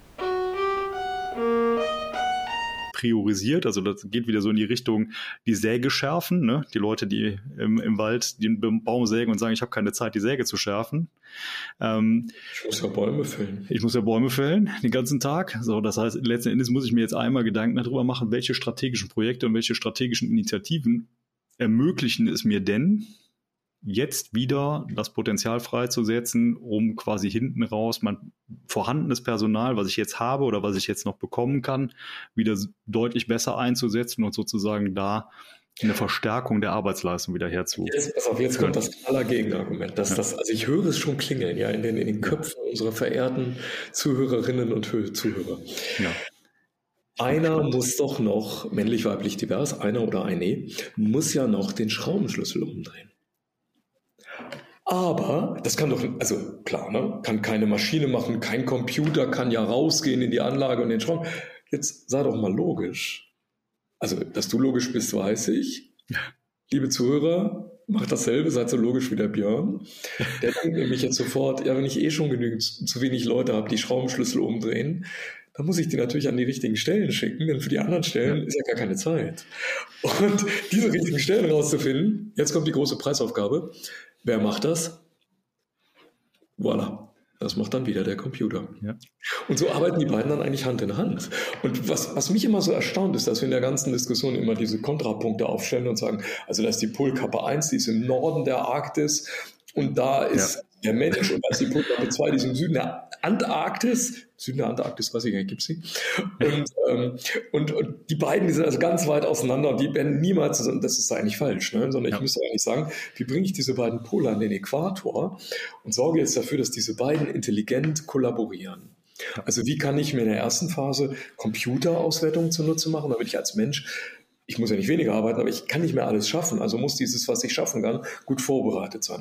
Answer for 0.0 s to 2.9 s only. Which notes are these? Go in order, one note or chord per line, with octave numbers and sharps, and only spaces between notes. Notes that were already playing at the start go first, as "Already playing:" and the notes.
F#4
G4
F#5
A#3
D#5
F#5
A#5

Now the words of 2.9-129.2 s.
priorisiert. Also das geht wieder so in die Richtung, die Säge schärfen. Ne? Die Leute, die im, im Wald den Baum sägen und sagen, ich habe keine Zeit, die Säge zu schärfen. Ähm, ich muss ja Bäume fällen. Ich muss ja Bäume fällen, den ganzen Tag. So, das heißt, letzten Endes muss ich mir jetzt einmal Gedanken darüber machen, welche strategischen Projekte und welche strategischen Initiativen ermöglichen es mir denn, jetzt wieder das Potenzial freizusetzen, um quasi hinten raus mein vorhandenes Personal, was ich jetzt habe oder was ich jetzt noch bekommen kann, wieder deutlich besser einzusetzen und sozusagen da eine Verstärkung der Arbeitsleistung wieder herzu. Jetzt, pass auf, jetzt kommt das aller Gegenargument. Dass ja. das, also ich höre es schon klingeln, ja, in den, in den Köpfen unserer verehrten Zuhörerinnen und Zuhörer. Ja. Einer muss doch noch, männlich, weiblich, divers, einer oder eine, muss ja noch den Schraubenschlüssel umdrehen. Aber das kann doch, also klar, ne? kann keine Maschine machen, kein Computer kann ja rausgehen in die Anlage und den Schrauben. Jetzt sei doch mal logisch. Also, dass du logisch bist, weiß ich. Liebe Zuhörer, macht dasselbe, seid so logisch wie der Björn. Der denkt nämlich jetzt sofort, ja, wenn ich eh schon genügend zu wenig Leute habe, die Schraubenschlüssel umdrehen, dann muss ich die natürlich an die richtigen Stellen schicken, denn für die anderen Stellen ist ja gar keine Zeit. Und diese richtigen Stellen rauszufinden, jetzt kommt die große Preisaufgabe. Wer macht das? Voilà. Das macht dann wieder der Computer. Ja. Und so arbeiten die beiden dann eigentlich Hand in Hand. Und was, was mich immer so erstaunt ist, dass wir in der ganzen Diskussion immer diese Kontrapunkte aufstellen und sagen, also da ist die Polkappe 1, die ist im Norden der Arktis und da ist ja der Mensch und als die Polkappe 2, die ist im Süden der Antarktis, Süden der Antarktis, weiß ich gar nicht, gibt's die? Und, ähm, und, und die beiden, die sind also ganz weit auseinander und die werden niemals zusammen, das ist eigentlich falsch, ne? sondern ja. ich müsste eigentlich sagen, wie bringe ich diese beiden Pole an den Äquator und sorge jetzt dafür, dass diese beiden intelligent kollaborieren. Also wie kann ich mir in der ersten Phase Computerauswertungen zunutze machen, damit ich als Mensch ich muss ja nicht weniger arbeiten, aber ich kann nicht mehr alles schaffen. Also muss dieses, was ich schaffen kann, gut vorbereitet sein.